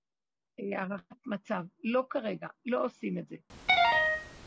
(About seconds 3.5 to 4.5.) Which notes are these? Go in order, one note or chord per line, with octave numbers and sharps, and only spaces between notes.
F#5
F5
A#5
D#5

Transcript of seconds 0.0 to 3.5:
הערכת מצב. לא כרגע, לא עושים את זה.